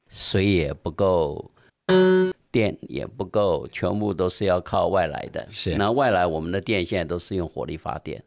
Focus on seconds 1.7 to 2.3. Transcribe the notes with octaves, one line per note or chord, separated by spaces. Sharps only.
F#3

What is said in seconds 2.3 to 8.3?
电也不够，全部都是要靠外来的。是，那外来我们的电现在都是用火力发电。